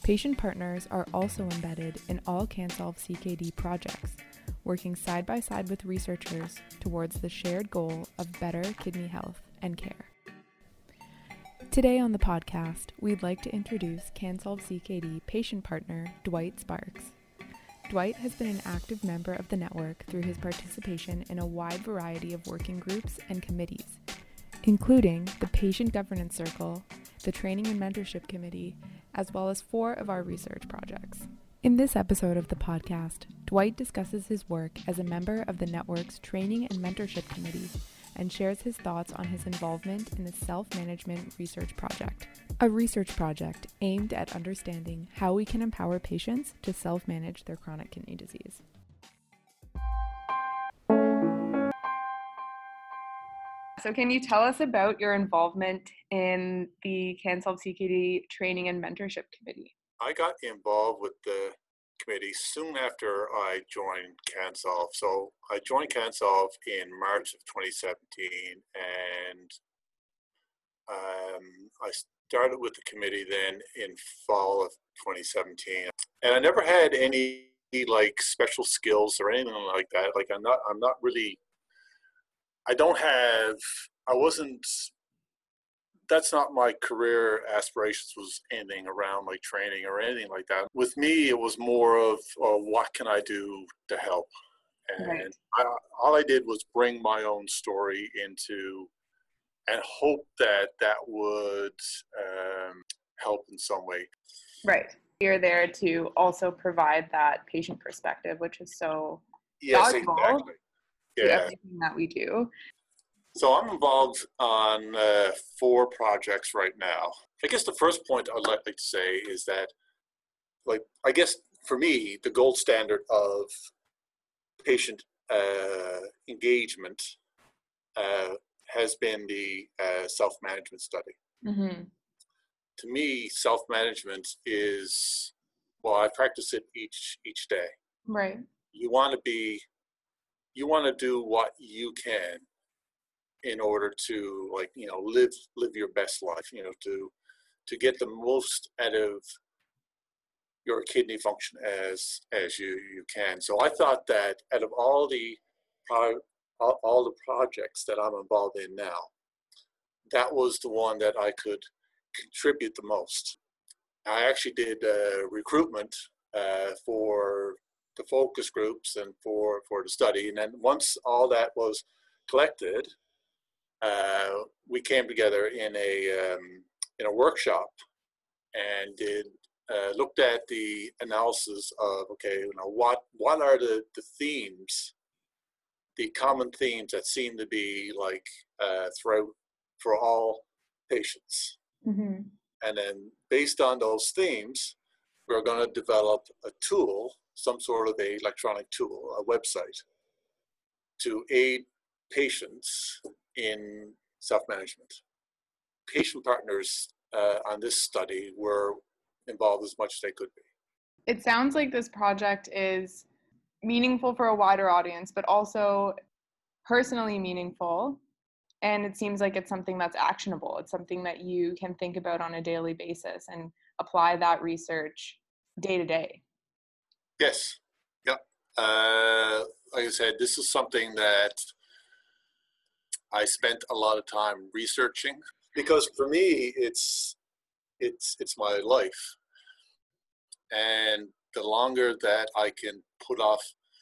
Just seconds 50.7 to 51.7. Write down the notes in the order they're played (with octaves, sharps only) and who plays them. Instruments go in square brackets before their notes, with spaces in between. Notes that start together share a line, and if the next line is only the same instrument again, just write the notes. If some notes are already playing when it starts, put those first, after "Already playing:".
[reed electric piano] A3 [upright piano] C#4
[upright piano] E3
C#4